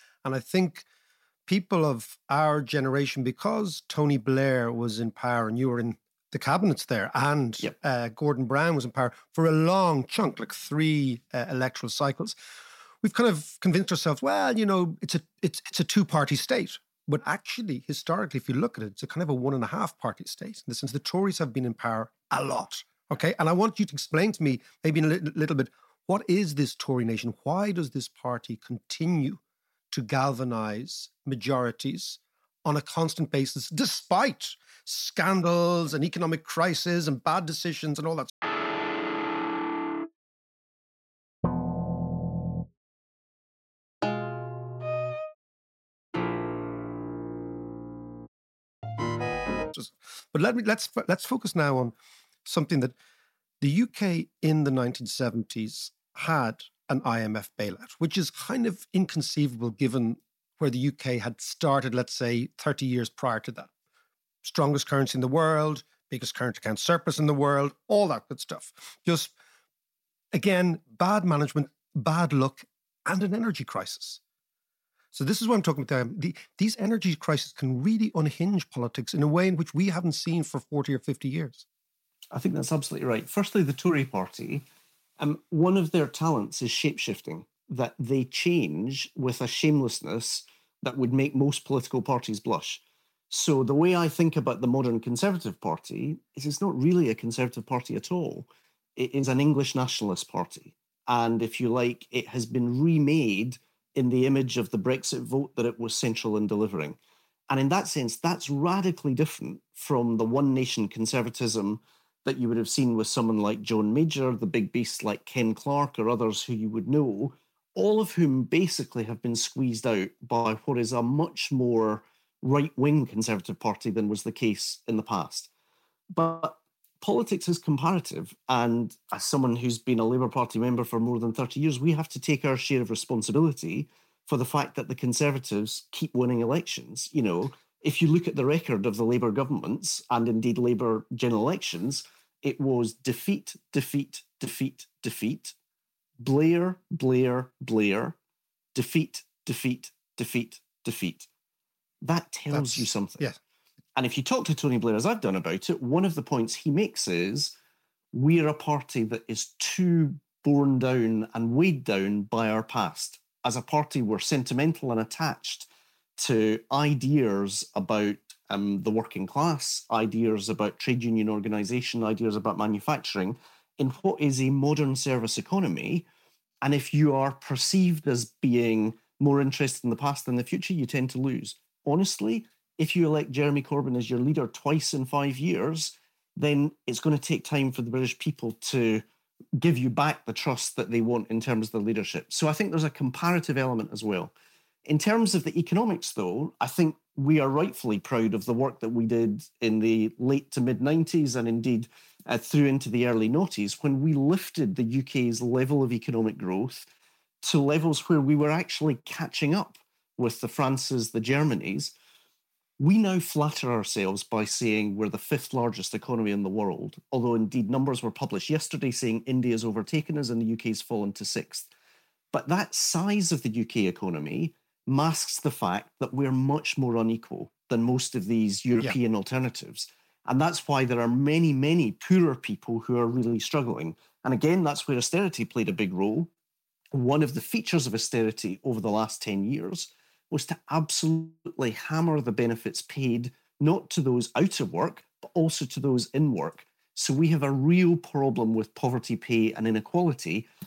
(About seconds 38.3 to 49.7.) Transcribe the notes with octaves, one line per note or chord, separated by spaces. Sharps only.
D4 E4 G#4 A4
E1 F3 B3
B2 G#3 F4
D#5
A#1 D4 E4 F4
A2 F5
D#2 A#2 B5 C6
B3 D#5 G#5 B5
G1 G5
F2 G#2 B2 C4
D#4 A#4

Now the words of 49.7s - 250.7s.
sort of stuff. But let me let's let's focus now on something that the UK in the 1970s had an IMF bailout, which is kind of inconceivable given where the UK had started, let's say, 30 years prior to that. Strongest currency in the world, biggest current account surplus in the world, all that good stuff. Just, again, bad management, bad luck, and an energy crisis. So this is what I'm talking about. The, these energy crises can really unhinge politics in a way in which we haven't seen for 40 or 50 years. I think that's absolutely right. Firstly, the Tory party, um, one of their talents is shapeshifting, that they change with a shamelessness that would make most political parties blush. So the way I think about the modern Conservative Party is it's not really a Conservative Party at all. It is an English nationalist party. And if you like, it has been remade in the image of the Brexit vote that it was central in delivering. And in that sense, that's radically different from the one nation conservatism that you would have seen with someone like John Major, the big beasts like Ken Clarke, or others who you would know, all of whom basically have been squeezed out by what is a much more right wing Conservative Party than was the case in the past. But politics is comparative. And as someone who's been a Labour Party member for more than 30 years, we have to take our share of responsibility for the fact that the Conservatives keep winning elections. You know, if you look at the record of the Labour governments and indeed Labour general elections, it was defeat, defeat, defeat, defeat, Blair, Blair, Blair, defeat, defeat, defeat, defeat. That tells That's, you something. Yes. And if you talk to Tony Blair, as I've done about it, one of the points he makes is we're a party that is too borne down and weighed down by our past. as a party, we're sentimental and attached to ideas about um, the working class, ideas about trade union organization, ideas about manufacturing in what is a modern service economy. And if you are perceived as being more interested in the past than the future, you tend to lose. Honestly, if you elect Jeremy Corbyn as your leader twice in five years, then it's going to take time for the British people to give you back the trust that they want in terms of the leadership. So I think there's a comparative element as well. In terms of the economics, though, I think we are rightfully proud of the work that we did in the late to mid 90s and indeed uh, through into the early noughties when we lifted the UK's level of economic growth to levels where we were actually catching up with the Frances, the Germanys. We now flatter ourselves by saying we're the fifth largest economy in the world, although indeed numbers were published yesterday saying India's overtaken us and the UK's fallen to sixth. But that size of the UK economy masks the fact that we're much more unequal than most of these European yeah. alternatives. And that's why there are many, many poorer people who are really struggling. And again, that's where austerity played a big role. One of the features of austerity over the last 10 years was to absolutely hammer the benefits paid not to those out of work, but also to those in work. So we have a real problem with poverty pay and inequality,